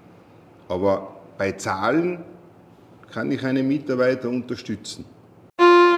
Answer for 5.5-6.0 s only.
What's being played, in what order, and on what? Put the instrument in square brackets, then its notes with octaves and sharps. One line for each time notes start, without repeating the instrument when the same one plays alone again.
[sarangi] F4